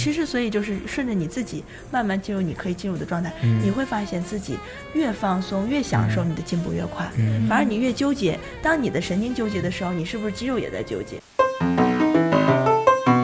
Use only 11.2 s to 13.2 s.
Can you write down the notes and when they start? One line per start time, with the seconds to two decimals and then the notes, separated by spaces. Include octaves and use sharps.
11.39 C5
11.60 F2
11.78 B1
12.00 D#4
12.14 E3
12.32 G#1
12.48 C3
12.66 A4
12.87 C5
13.06 B2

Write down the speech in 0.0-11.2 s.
其实所以就是顺着你自己慢慢进入你可以进入的状态，嗯你会发现自己越放松越享受，你的进步越快。嗯反而你越纠结，当你的神经纠结的时候，你是不是肌肉也在纠结？